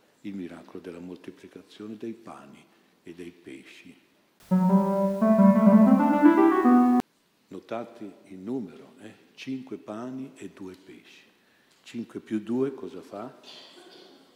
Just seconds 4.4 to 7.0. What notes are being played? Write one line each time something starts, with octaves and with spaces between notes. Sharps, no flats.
F#3
G3
A3
G3
A3
G3
A3
C4
D4
D4
E4
G4
F#4
B3